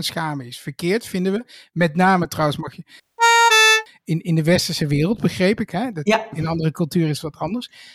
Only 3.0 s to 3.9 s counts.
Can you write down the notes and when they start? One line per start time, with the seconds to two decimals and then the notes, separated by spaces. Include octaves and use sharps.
3.21 A#4
3.50 A4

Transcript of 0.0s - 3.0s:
Schamen is verkeerd, vinden we. Met name trouwens mag je